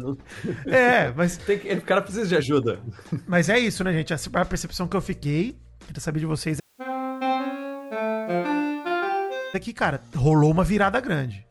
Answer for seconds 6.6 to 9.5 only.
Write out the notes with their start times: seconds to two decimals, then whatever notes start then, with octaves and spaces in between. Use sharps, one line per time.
6.79 C4
7.21 C4
7.40 C#4
7.91 A3
8.28 F3
8.45 D4
8.85 F4
9.02 G4
9.30 C5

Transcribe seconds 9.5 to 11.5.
é que, cara, rolou uma virada grande.